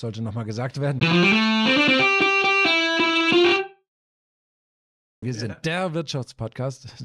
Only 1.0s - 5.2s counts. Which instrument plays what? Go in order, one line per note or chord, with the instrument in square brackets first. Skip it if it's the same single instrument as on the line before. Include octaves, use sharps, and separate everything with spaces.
[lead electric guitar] E3
F3
G3
A3
C4
D4
C4
G4
G4
G4
E4
E4
F4
G4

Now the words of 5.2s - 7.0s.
wir sind der Wirtschaftspodcast,